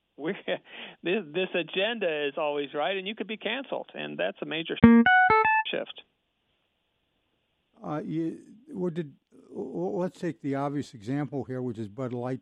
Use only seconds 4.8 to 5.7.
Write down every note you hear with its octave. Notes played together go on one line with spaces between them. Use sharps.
A#3
F#5
A4
A5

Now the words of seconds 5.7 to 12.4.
shift. Uh, you, what did let's take the obvious example here, which is Bud Light.